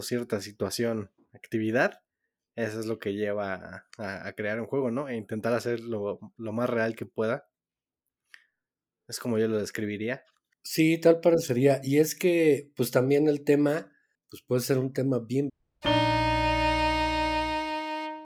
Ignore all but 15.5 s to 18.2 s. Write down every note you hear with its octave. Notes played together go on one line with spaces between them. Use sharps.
A#1 D4 D#4 G7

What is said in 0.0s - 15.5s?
cierta situación, actividad, eso es lo que lleva a, crear un juego, ¿no? E intentar hacer lo, más real que pueda. Es como yo lo describiría. Sí, tal parecería. Y es que, pues también el tema, pues puede ser un tema bien,